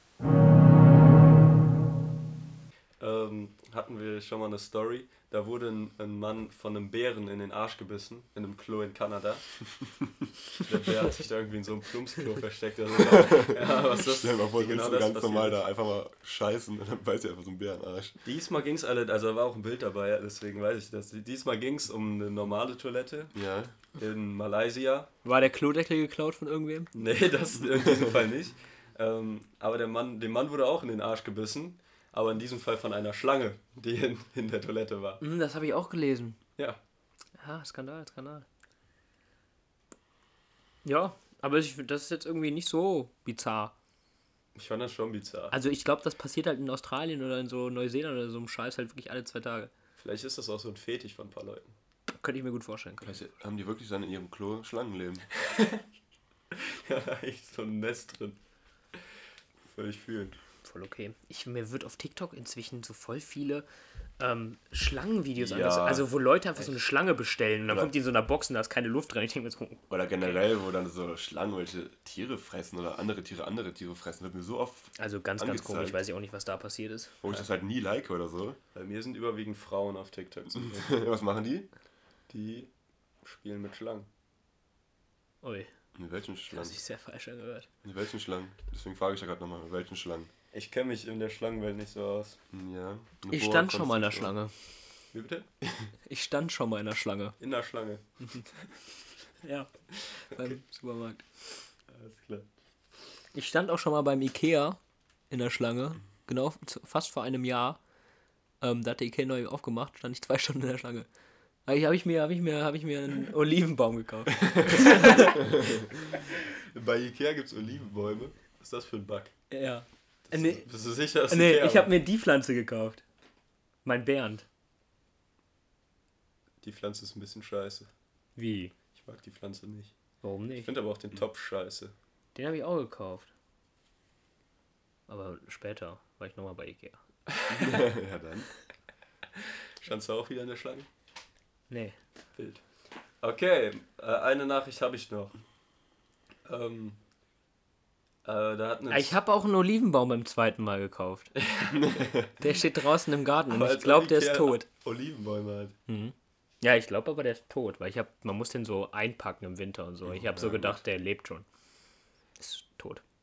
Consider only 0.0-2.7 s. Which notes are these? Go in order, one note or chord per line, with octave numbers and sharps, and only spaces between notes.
B1 A#2 D#3 F#3 C#4